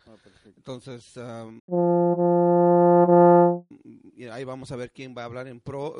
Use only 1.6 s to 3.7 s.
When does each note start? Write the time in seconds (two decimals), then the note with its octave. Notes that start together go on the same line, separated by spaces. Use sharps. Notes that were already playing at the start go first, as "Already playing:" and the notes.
1.71 F3
2.16 F3
3.06 F3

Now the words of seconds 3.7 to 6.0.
y ahí vamos a ver quién va a hablar en pro.